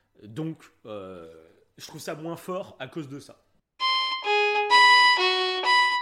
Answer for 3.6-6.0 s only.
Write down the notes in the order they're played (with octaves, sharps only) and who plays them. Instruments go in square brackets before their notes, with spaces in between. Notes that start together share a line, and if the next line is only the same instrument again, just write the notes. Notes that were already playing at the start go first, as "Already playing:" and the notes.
[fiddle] C6
G#4
B5
F#4
B5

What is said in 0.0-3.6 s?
Donc euh, je trouve ça moins fort à cause de ça.